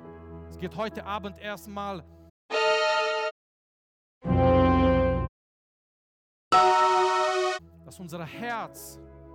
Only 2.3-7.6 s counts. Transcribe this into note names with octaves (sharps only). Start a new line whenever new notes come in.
A4 D#5 F6
B1 F2 C3 C4
F#4 D#5 F#5 A#5 E6